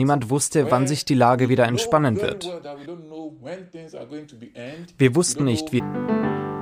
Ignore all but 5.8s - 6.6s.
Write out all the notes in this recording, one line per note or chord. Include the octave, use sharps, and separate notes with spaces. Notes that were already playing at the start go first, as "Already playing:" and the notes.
Already playing: G2 D3
B3
A3
G2 D3 G3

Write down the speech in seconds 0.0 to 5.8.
niemand wusste, wann sich die Lage wieder entspannen wird. Wir wussten nicht, wie